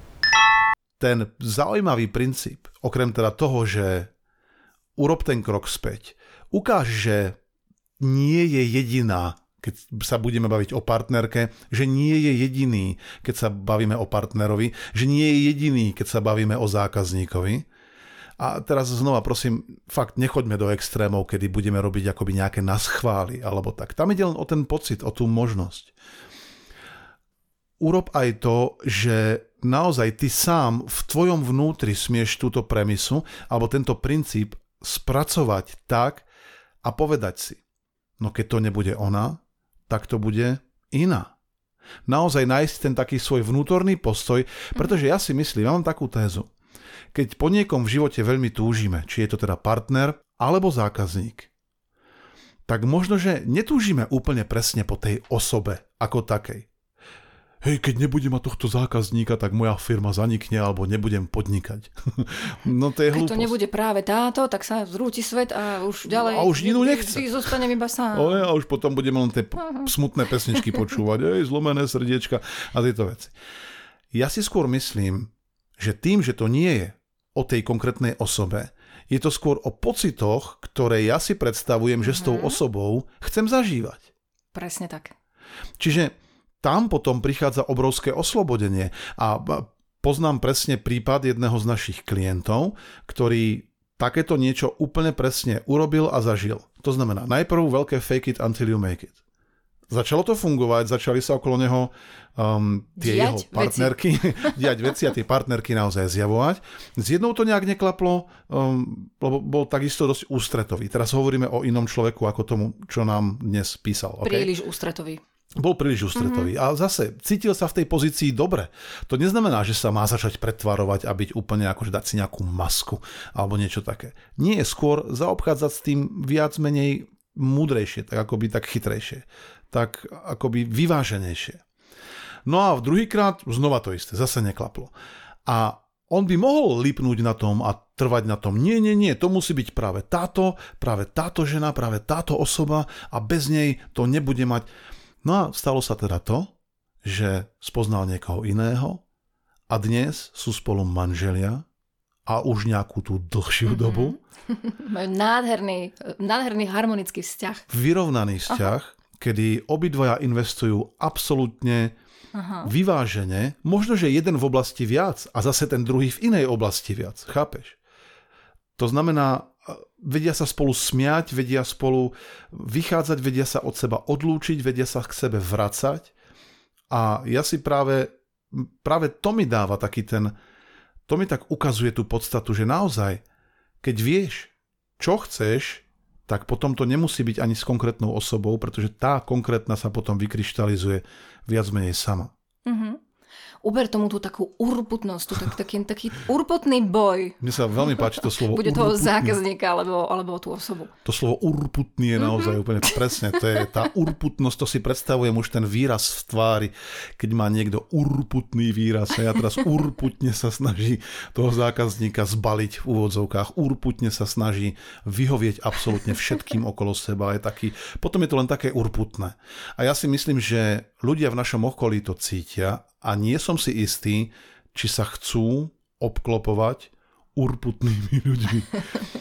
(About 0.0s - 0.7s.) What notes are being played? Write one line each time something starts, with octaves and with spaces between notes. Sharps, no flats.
A6
A5 C#6 E6 B6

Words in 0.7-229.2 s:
ten zaujímavý princíp, okrem teda toho, že urob ten krok späť, ukáž, že nie je jediná, keď sa budeme baviť o partnerke, že nie je jediný, keď sa bavíme o partnerovi, že nie je jediný, keď sa bavíme o zákazníkovi. A teraz znova prosím, fakt nechoďme do extrémov, kedy budeme robiť akoby nejaké naschvály alebo tak. Tam ide len o ten pocit, o tú možnosť. Urob aj to, že naozaj ty sám v tvojom vnútri smieš túto premisu alebo tento princíp spracovať tak a povedať si, no keď to nebude ona, tak to bude iná. Naozaj nájsť ten taký svoj vnútorný postoj, pretože ja si myslím, ja mám takú tézu. Keď po niekom v živote veľmi túžime, či je to teda partner alebo zákazník, tak možno, že netúžime úplne presne po tej osobe ako takej. Hej, keď nebudem mať tohto zákazníka, tak moja firma zanikne alebo nebudem podnikať. no to je Keď to hlúposť. nebude práve táto, tak sa zrúti svet a už ďalej... a už inú nechce. Zostanem iba sám. Ale a už potom budeme len tie p- smutné pesničky počúvať, ej, zlomené srdiečka a tieto veci. Ja si skôr myslím, že tým, že to nie je o tej konkrétnej osobe, je to skôr o pocitoch, ktoré ja si predstavujem, že s tou osobou chcem zažívať. Presne tak. Čiže tam potom prichádza obrovské oslobodenie a poznám presne prípad jedného z našich klientov, ktorý takéto niečo úplne presne urobil a zažil. To znamená, najprv veľké fake it until you make it. Začalo to fungovať, začali sa okolo neho um, tie Diať jeho veci. partnerky, diať veci a tie partnerky naozaj zjavovať. S jednou to nejak neklaplo, um, lebo bol takisto dosť ústretový. Teraz hovoríme o inom človeku ako tomu, čo nám dnes písal. Okay? Príliš ústretový. Bol príliš ústretový. Mm-hmm. A zase cítil sa v tej pozícii dobre. To neznamená, že sa má začať pretvarovať a byť úplne akože dať si nejakú masku alebo niečo také. Nie je skôr zaobchádzať s tým viac menej múdrejšie, tak akoby tak chytrejšie, tak akoby vyváženejšie. No a v druhýkrát znova to isté, zase neklaplo. A on by mohol lipnúť na tom a trvať na tom, nie, nie, nie, to musí byť práve táto, práve táto žena, práve táto osoba a bez nej to nebude mať. No a stalo sa teda to, že spoznal niekoho iného a dnes sú spolu manželia a už nejakú tú dlhšiu mm-hmm. dobu Majú nádherný, nádherný harmonický vzťah. vyrovnaný vzťah, Aha. kedy obidvaja investujú absolútne Aha. vyvážene, možno, že jeden v oblasti viac a zase ten druhý v inej oblasti viac, chápeš? To znamená, vedia sa spolu smiať, vedia spolu vychádzať, vedia sa od seba odlúčiť, vedia sa k sebe vracať a ja si práve, práve to mi dáva taký ten, to mi tak ukazuje tú podstatu, že naozaj, keď vieš, čo chceš, tak potom to nemusí byť ani s konkrétnou osobou, pretože tá konkrétna sa potom vykryštalizuje viac menej sama. Uber tomu tú takú urputnosť, tú tak, taký, taký urputný boj. Mne sa veľmi páči to slovo Bude toho urputný. zákazníka alebo, alebo tú osobu. To slovo urputný je naozaj úplne presne. To je tá urputnosť, to si predstavujem už ten výraz v tvári, keď má niekto urputný výraz a ja teraz urputne sa snaží toho zákazníka zbaliť v úvodzovkách. Urputne sa snaží vyhovieť absolútne všetkým okolo seba. Je taký, potom je to len také urputné. A ja si myslím, že ľudia v našom okolí to cítia a nie som si istý, či sa chcú obklopovať urputnými ľuďmi.